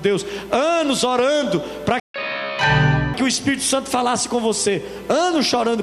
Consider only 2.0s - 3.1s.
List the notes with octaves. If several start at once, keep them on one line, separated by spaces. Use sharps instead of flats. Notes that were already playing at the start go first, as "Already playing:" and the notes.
C#5 D#5
B1 D3 D4 G4 B5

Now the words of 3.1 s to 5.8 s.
que o Espírito Santo falasse com você, anos chorando